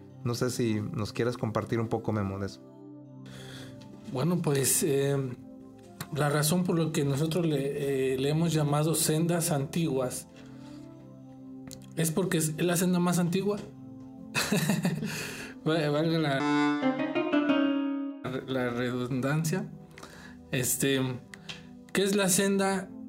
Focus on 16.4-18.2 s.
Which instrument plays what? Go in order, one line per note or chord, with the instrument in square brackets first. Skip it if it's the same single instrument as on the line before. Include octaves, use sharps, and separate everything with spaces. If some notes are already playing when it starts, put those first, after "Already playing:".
Already playing: [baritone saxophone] D3
[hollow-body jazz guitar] C4 D4
C#4 D#4
D#4 F4
D4 E4
C#4 D#4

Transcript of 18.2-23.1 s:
la redundancia. Este, que es la senda